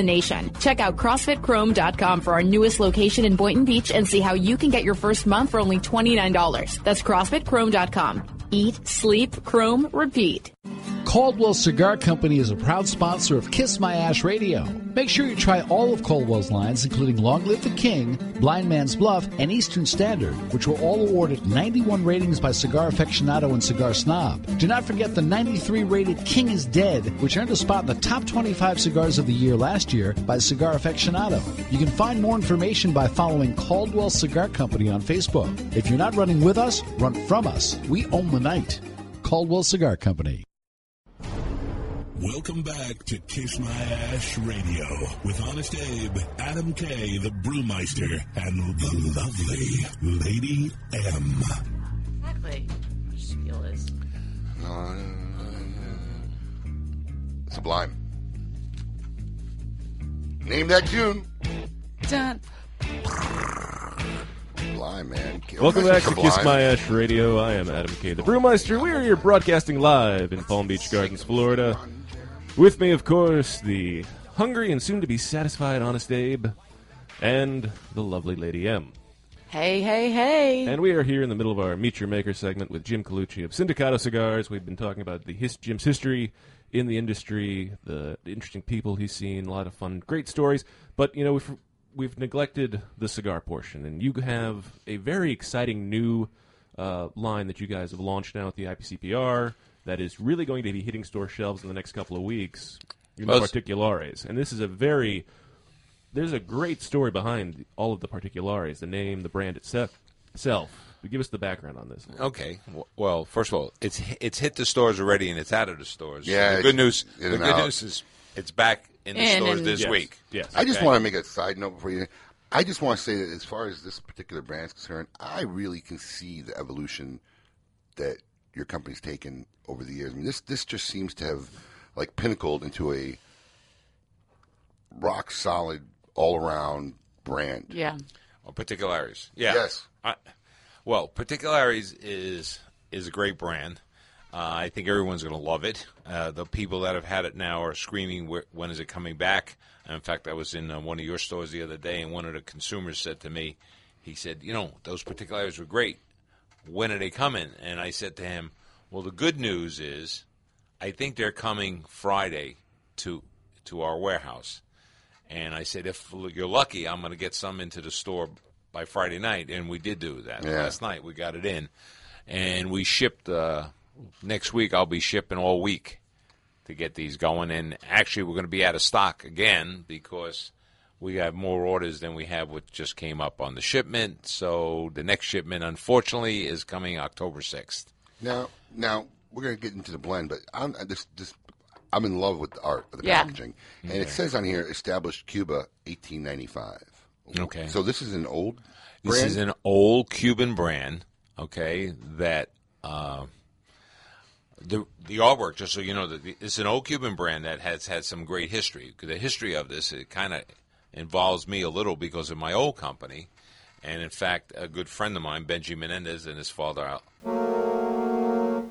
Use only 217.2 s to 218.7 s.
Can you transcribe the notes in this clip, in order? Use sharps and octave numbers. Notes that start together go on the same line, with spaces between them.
F#3 A3 A#3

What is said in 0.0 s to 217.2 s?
the nation. Check out CrossFitChrome.com for our newest location in Boynton Beach and see how you can get your first month for only $29. That's CrossFitChrome.com. Eat, sleep, chrome, repeat. Caldwell Cigar Company is a proud sponsor of Kiss My Ash Radio. Make sure you try all of Caldwell's lines, including Long Live the King, Blind Man's Bluff, and Eastern Standard, which were all awarded 91 ratings by Cigar Aficionado and Cigar Snob. Do not forget the 93 rated King is Dead, which earned a spot in the top 25 cigars of the year last year by Cigar Aficionado. You can find more information by following Caldwell Cigar Company on Facebook. If you're not running with us, run from us. We own the night. Caldwell Cigar Company. Welcome back to Kiss My Ash Radio with Honest Abe, Adam K, the Brewmeister, and the lovely Lady M. Exactly. Your spiel is. Sublime. Name that tune. Done. Sublime, man. Kill Welcome Mr. back to Kiss My Ash Radio. I am Adam K. the Brewmeister. We are here broadcasting live in Palm Beach Gardens, Florida. With me, of course, the hungry and soon to be satisfied Honest Abe, and the lovely Lady M. Hey, hey, hey. And we are here in the middle of our Meet Your Maker segment with Jim Colucci of Sindicato Cigars. We've been talking about the his, Jim's history in the industry, the, the interesting people he's seen, a lot of fun, great stories. But you know, we've we've neglected the cigar portion, and you have a very exciting new uh, line that you guys have launched now at the IPCPR that is really going to be hitting store shelves in the next couple of weeks. You know, Well, particulares, and this is a very there's a great story behind all of the particulares, the name, the brand itself. Itself. But give us the background on this. Okay. Well, first of all, it's it's hit the stores already and it's out of the stores. So Yeah, the good news. The good out. news is it's back in the In stores and- this Yes. week. Yes. I just want to make a side note before you. I just want to say that as far as this particular brand is concerned, I really can see the evolution that your company's taken over the years. I mean, this this just seems to have like pinnacled into a rock solid, all around brand. Yeah. Or Particulares. Yeah. Yes. I, well, Particulares is is a great brand. Uh, I think everyone's going to love it. Uh, the people that have had it now are screaming, "Wh- "When is it coming back?" And in fact, I was in uh, one of your stores the other day, and one of the consumers said to me, he said, "You know, those Particulares were great. When are they coming?" And I said to him, "Well, the good news is, I think they're coming Friday to to our warehouse." And I said, if you're lucky, I'm going to get some into the store by Friday night. And we did do that Yeah. last night. We got it in, and we shipped. Uh, next week, I'll be shipping all week to get these going. And actually, we're going to be out of stock again because we have more orders than we have what just came up on the shipment. So the next shipment, unfortunately, is coming October sixth. Now, now we're going to get into the blend, but I'm uh, this this. I'm in love with the art of the Yeah. packaging, and it says on here established Cuba 1895. Okay. So this is an old This is an old Cuban brand, okay, that uh, the the artwork, just so you know, that it's an old Cuban brand that has had some great history. The history of this it kind of involves me a little because of my old company, and in fact, a good friend of mine, Benji Menendez, and his father Al-